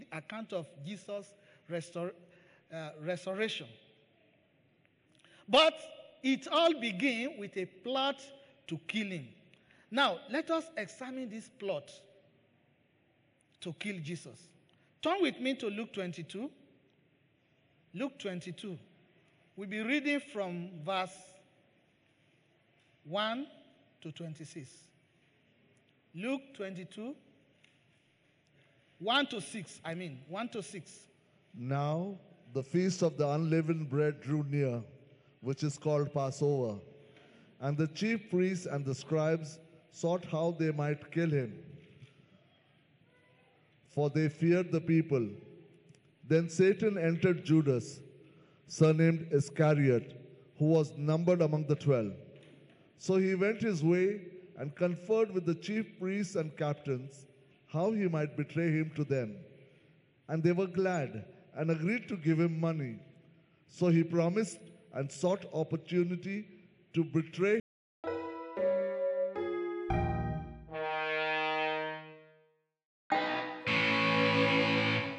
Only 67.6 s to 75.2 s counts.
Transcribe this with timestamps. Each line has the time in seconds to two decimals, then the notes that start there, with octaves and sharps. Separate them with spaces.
68.04 E4 B4
68.57 G3 C#5
69.36 F4 G#4
69.90 A#1 D#2 D#5 G5
70.70 D#3
73.12 D#4 B4 G5
73.68 A2 E3 C#4 B4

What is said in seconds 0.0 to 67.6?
the account of Jesus' restor- uh, restoration. But it all began with a plot to kill him. Now, let us examine this plot to kill Jesus. Turn with me to Luke 22. Luke 22. We'll be reading from verse 1 to 26. Luke 22, 1 to 6, I mean, 1 to 6. Now the feast of the unleavened bread drew near, which is called Passover. And the chief priests and the scribes sought how they might kill him, for they feared the people. Then Satan entered Judas, surnamed Iscariot, who was numbered among the twelve. So he went his way and conferred with the chief priests and captains how he might betray him to them. And they were glad and agreed to give him money. So he promised and sought opportunity to betray